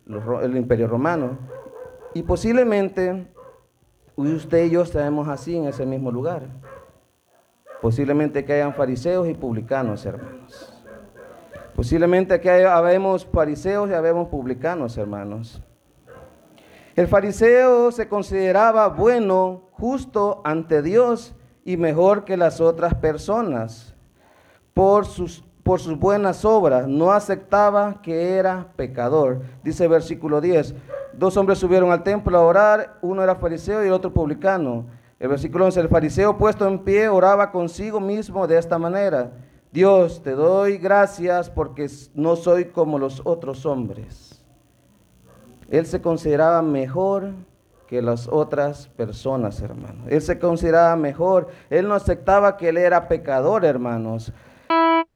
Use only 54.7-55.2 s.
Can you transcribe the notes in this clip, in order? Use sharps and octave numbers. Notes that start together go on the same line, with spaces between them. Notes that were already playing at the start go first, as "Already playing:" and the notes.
Already playing: E4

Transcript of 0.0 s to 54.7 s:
el imperio romano. Y posiblemente usted y yo estaremos así en ese mismo lugar. Posiblemente que hayan fariseos y publicanos, hermanos. Posiblemente que habemos fariseos y habemos publicanos, hermanos. El fariseo se consideraba bueno, justo ante Dios y mejor que las otras personas por sus, por sus buenas obras. No aceptaba que era pecador. Dice versículo 10. Dos hombres subieron al templo a orar, uno era fariseo y el otro publicano. El versículo 11, el fariseo puesto en pie oraba consigo mismo de esta manera. Dios, te doy gracias porque no soy como los otros hombres. Él se consideraba mejor que las otras personas, hermanos. Él se consideraba mejor. Él no aceptaba que él era pecador, hermanos.